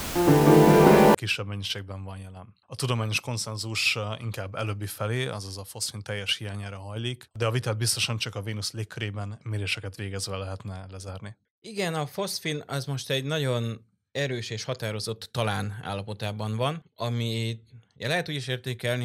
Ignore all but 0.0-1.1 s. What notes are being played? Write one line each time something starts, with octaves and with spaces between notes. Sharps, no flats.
F3
D3 E3 A3 D4 G4 B4
D#3 F3
F3 G3
F#3 G#3